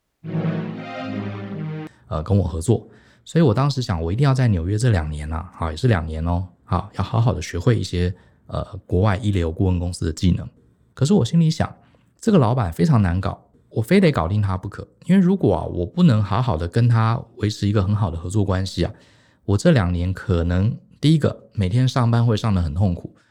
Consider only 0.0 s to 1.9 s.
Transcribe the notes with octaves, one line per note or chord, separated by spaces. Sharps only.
A2 D#3 E3 F#3
C4 D#5 F5
G#2 G3
D#3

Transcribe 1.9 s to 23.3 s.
呃跟我合作。所以我当时想，我一定要在纽约这两年呐，好，也是两年哦，好，要好好的学会一些呃国外一流顾问公司的技能。可是我心里想，这个老板非常难搞，我非得搞定他不可。因为如果啊，我不能好好的跟他维持一个很好的合作关系啊，我这两年可能第一个每天上班会上得很痛苦，